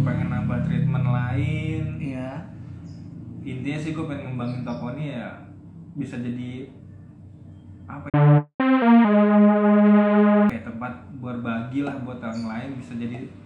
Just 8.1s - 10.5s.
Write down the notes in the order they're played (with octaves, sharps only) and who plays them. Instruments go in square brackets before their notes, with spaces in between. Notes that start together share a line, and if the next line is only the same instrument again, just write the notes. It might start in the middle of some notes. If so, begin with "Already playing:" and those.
[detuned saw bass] D3
C4
A#3
G#3